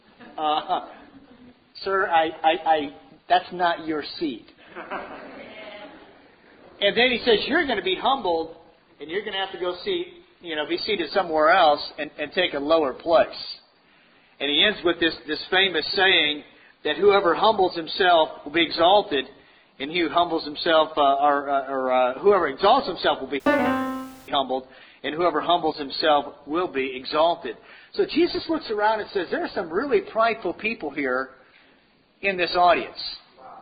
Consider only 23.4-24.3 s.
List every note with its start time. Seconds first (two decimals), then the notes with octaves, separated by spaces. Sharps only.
23.46 D4
23.52 C#4
23.59 B3
23.65 C4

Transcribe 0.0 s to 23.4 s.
uh, sir, I, I, I, that's not your seat. And then he says, You're going to be humbled, and you're going to have to go see you know, be seated somewhere else and, and take a lower place. And he ends with this, this famous saying that whoever humbles himself will be exalted, and he who humbles himself, uh, or, uh, or uh, whoever exalts himself will be